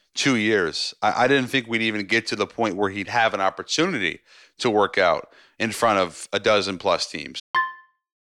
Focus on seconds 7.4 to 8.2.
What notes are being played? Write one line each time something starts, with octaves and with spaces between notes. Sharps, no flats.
C6 A6